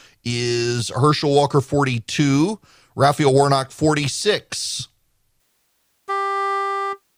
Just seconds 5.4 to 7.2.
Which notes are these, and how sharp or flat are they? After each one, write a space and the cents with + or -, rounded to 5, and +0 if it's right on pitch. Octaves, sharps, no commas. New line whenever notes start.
G4 +15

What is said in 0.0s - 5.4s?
is Herschel Walker 42, Raphael Warnock 46.